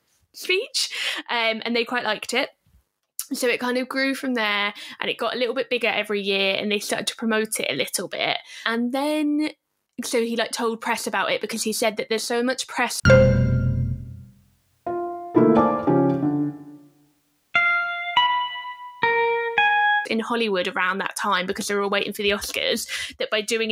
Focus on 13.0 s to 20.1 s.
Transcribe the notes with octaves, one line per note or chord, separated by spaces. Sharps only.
F1 B2 G3 C5 F6
F4
D#3 A3 A#3 E4 F4 A4
C5 D5 F5 G#5 A5 D6
C#3 F3 C#4 G4
D3
F5
B5
A#4
G#5